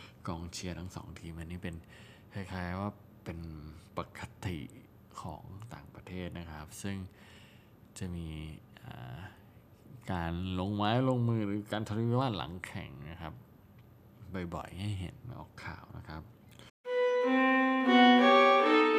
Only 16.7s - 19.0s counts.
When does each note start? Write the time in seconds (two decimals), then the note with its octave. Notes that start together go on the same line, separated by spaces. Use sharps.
16.87 B4
17.25 C4
17.83 B3 F#4
18.19 G4 C#5
18.62 D#4 A4